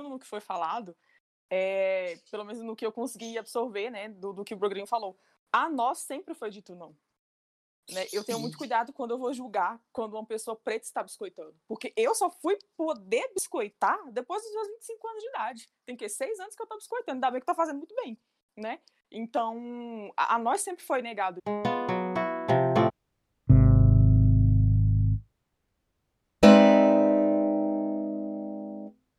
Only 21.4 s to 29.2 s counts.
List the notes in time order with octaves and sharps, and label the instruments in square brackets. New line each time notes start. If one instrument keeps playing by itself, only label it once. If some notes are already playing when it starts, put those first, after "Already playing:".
[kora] G#3
B3 F4
F#3
E4 F#4
C3 F3
A2 F3 C4 D5
[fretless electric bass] G#1 C3
[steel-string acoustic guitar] G#3 C4 D#4 B4 D5 E5